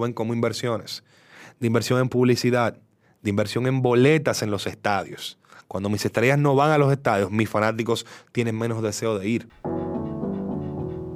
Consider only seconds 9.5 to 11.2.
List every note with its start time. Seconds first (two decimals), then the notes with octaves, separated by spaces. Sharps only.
9.64 F#1 F#2 E3 B3 E4
9.93 E2 D3 A3 E4
10.21 G1 G2 E3 G3 B3
10.49 F#2 D3 A3
10.77 E2 B2 F#3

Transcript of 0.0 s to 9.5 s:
ven como inversiones. De inversión en publicidad, de inversión en boletas en los estadios. Cuando mis estrellas no van a los estadios, mis fanáticos tienen menos deseo de ir.